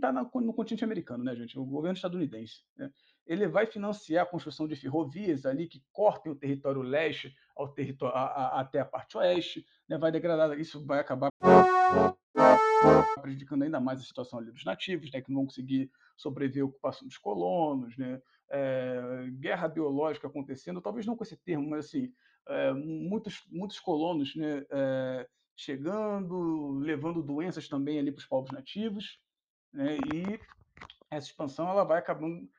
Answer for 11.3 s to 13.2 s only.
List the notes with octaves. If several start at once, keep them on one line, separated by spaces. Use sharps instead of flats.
F#2 C#3 F#3 A3 F#4
F#2 C#3 F#3 A3
D#2 D#3 A3 C4 D#4 A4
D#2 D#3 A3 C4 D#4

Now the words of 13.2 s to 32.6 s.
prejudicando ainda mais a situação ali dos nativos, né? que não vão conseguir sobreviver à ocupação dos colonos, né? É, guerra biológica acontecendo, talvez não com esse termo, mas assim, é, muitos, muitos colonos né? É, chegando, levando doenças também ali para os povos nativos, né? e essa expansão ela vai acabando